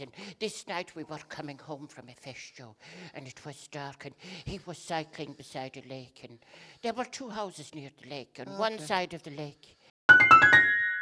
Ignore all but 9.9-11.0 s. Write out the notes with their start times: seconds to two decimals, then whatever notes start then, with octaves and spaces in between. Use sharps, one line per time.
10.09 F#6
10.20 C7
10.31 E6
10.42 G#6
10.53 A#6